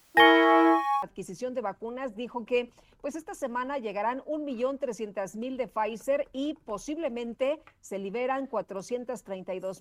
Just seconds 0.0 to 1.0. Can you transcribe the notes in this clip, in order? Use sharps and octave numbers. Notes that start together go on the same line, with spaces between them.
E4 A#4 G#5 C#6 A#6 G7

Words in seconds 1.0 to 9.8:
adquisición de vacunas, dijo que pues esta semana llegarán un millón trescientas mil de Pfizer y posiblemente se liberan 432